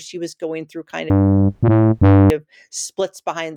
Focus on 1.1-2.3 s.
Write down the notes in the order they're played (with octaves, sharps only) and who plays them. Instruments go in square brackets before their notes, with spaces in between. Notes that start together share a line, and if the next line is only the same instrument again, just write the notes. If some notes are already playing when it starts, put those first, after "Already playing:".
Already playing: [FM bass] G2
A#2
A2
G2